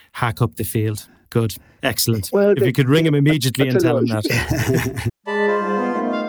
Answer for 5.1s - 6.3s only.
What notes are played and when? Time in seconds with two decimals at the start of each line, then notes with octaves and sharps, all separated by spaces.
5.27 G#3 D5 A5 B5
5.47 F4 C5
5.61 G#2 G3
5.77 B3
5.94 D#3 A3
6.12 F5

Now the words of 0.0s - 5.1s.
hack up the field Good. Excellent. Well, if you could ring him immediately and tell him that.